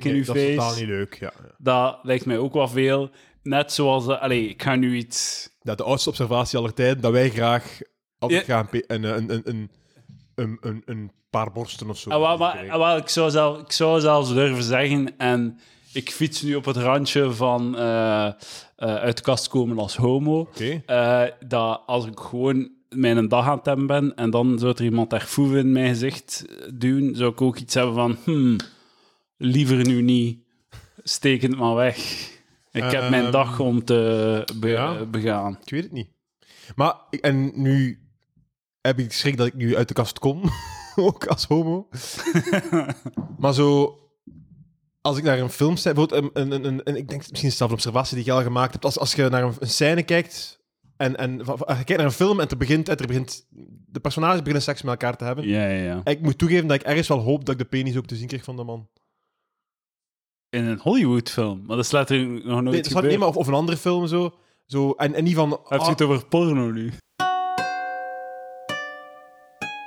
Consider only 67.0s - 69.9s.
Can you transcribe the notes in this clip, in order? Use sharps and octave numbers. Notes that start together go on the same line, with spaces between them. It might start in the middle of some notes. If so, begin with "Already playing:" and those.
F#4
C5
D5
G#5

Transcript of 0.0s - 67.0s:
in Nee, uw dat is face. totaal niet leuk, ja. ja. Dat lijkt mij ook wel veel. Net zoals... de- Allee, ik ga nu iets... Dat de oudste observatie aller tijden, dat wij graag altijd Ja. gaan een, een, een, een, een, een, een paar borsten of zo. Ah, maar, ah, wel, ik, zou zelf, ik zou zelfs durven zeggen, en ik fiets nu op het randje van eh, uit de kast komen als homo, Oké. eh, dat als ik gewoon mijn dag aan het hebben ben en dan zou er iemand echt foeven in mijn gezicht duwen, zou ik ook iets hebben van, hmm, liever nu niet, steek het maar weg. Ik heb mijn Ehm, dag om te be- ja. begaan. Ik weet het niet. Maar, en nu heb ik schrik dat ik nu uit de kast kom. ook als homo. maar zo... Als ik naar een film... Bijvoorbeeld, een, een, een, een- ik denk misschien zelf een observatie die je al gemaakt hebt. Als, als je naar een, een scène kijkt... En, en je kijkt naar een film en er begint, en er begint... De personages beginnen seks met elkaar te hebben. Ja, ja, ja. Ik moet toegeven dat ik ergens wel hoop dat ik de penis ook te zien krijg van de man. In een Hollywood-film, maar dat slaat er nog nooit Nee, nee, maar of, of een andere film zo. zo en, en niet van... Heb je ah, het over porno nu?